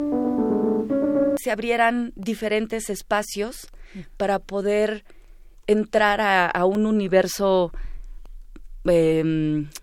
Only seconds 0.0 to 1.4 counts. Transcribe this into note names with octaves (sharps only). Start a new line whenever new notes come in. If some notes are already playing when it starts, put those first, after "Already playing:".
Already playing: D4
B3
B3
A3
G#3
A3
C#4
D4
C#4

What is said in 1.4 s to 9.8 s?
se abrieran diferentes espacios para poder entrar a, un universo, em,